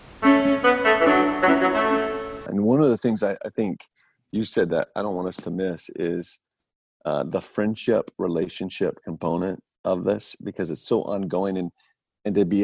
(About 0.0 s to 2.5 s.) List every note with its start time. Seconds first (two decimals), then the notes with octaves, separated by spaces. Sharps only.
0.23 A3 C#4
0.64 B3
0.85 A3
1.01 E3
1.06 F#3 D4
1.42 F#3
1.47 E3 C#4
1.62 F#3
1.75 A3
1.89 C#4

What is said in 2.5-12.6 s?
and one of the things i, I think you said that i don't want us to miss is uh, the friendship relationship component of this because it's so ongoing and and to be